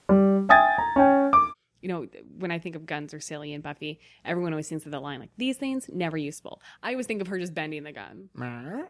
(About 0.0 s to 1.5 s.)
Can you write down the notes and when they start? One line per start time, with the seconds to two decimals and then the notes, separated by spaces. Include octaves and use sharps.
0.09 G3
0.49 E5 G5 G#5 D#6 G#6 A6
0.78 A#5
0.96 C#4 G5 G#5
1.33 D6